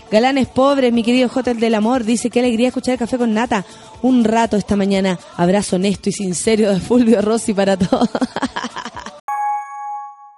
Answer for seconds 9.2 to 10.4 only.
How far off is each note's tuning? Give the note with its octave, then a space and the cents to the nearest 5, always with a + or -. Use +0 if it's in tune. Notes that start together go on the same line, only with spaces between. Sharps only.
G#5 +0 C#6 +10